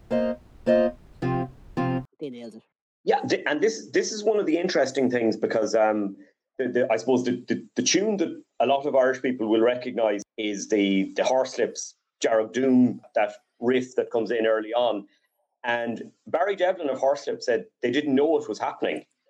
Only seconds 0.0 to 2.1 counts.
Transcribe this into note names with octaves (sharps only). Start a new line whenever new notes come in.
A#3 F4 C5 D#5
A#3 F4 C5 D#5
C3 F3 C4 F4
C3 F3 C4 F4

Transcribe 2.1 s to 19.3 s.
they nailed it. Yeah, and this this is one of the interesting things because um, the, the, I suppose the, the, the tune that a lot of Irish people will recognise is the the Horslips, Dearg Doom, that riff that comes in early on. And Barry Devlin of Horslip said they didn't know it was happening.